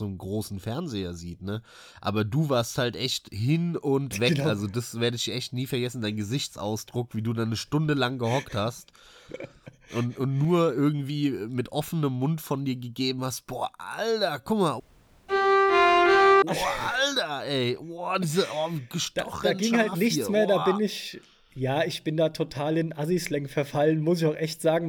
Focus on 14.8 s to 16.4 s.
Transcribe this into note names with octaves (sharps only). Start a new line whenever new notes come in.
G4
F4
G4